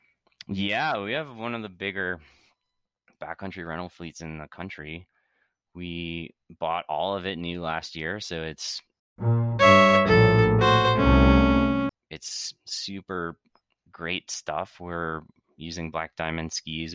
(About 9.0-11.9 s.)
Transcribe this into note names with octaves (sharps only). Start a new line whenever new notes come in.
A#2
G2 C#5 E5
A#1 A2 A4
F#4 C5
C2 A3 C#4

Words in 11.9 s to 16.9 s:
it's super great stuff. We're using Black Diamond skis.